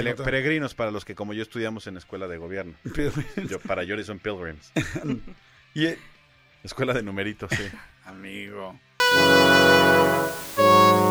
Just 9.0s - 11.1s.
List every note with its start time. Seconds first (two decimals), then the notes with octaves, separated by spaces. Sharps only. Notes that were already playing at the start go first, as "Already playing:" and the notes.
Already playing: B4
9.13 F#2 C#3 E3
10.58 G#2 F#3 C#5